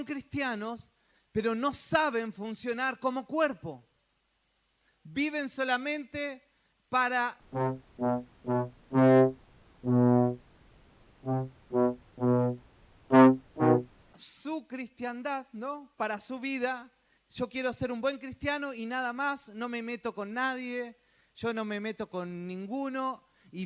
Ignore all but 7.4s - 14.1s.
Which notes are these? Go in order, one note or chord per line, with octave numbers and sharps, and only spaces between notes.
C3
B2
B2
C3
B2
C3
B2
B2
C3
B2 D#3